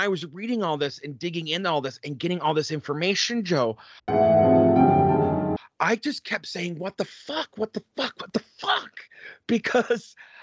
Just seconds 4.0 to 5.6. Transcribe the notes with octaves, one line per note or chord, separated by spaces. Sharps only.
G#2 E3 A3 F#5
C3 F3 A3
F#2 D3 G3 G5
F#2 D#3 G#3 A5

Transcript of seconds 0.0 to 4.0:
I was reading all this and digging into all this and getting all this information, Joe,